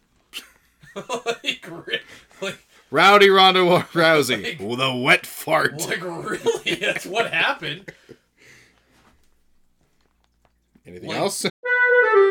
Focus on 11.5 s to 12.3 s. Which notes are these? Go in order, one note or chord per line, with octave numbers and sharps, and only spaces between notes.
B4
B4
A4
G4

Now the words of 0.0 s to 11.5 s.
like, like, Rowdy Ronda Rousey, with a wet fart. like, really? That's what happened. Anything Like, else?